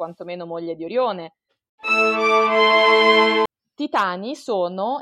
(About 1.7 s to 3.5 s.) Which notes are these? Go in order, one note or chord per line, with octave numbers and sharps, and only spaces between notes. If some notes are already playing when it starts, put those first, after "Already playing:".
A3 E4 A4 E6
D6
C6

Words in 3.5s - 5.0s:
titani sono